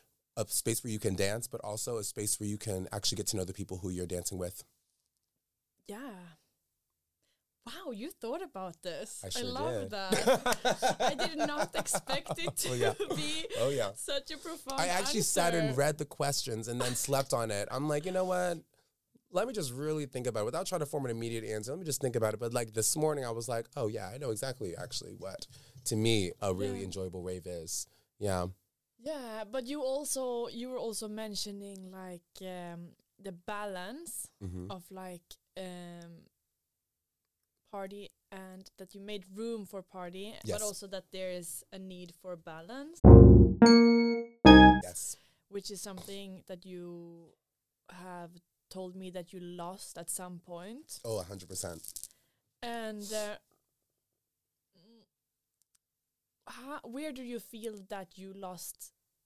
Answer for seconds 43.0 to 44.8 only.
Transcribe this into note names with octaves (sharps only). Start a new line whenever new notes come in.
C2 F#2 A#2
A#3 C#7
C2 D#4 G#5 G#6